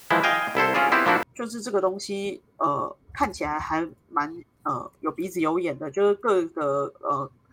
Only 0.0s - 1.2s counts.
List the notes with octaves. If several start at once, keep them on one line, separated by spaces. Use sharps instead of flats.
E3 F3 G#3 E4
D#5 F5 G5 G#5
C2 E4 A4 C5
C#4 F4 G#4 D5
B3 C4 E4 G4 C5
F3 A#3 D4 E4 F#4